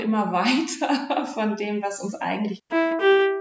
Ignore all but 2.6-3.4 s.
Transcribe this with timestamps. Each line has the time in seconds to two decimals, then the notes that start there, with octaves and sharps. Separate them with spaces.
2.71 E4
3.01 G4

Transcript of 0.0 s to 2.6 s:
immer weiter von dem, was uns eigentlich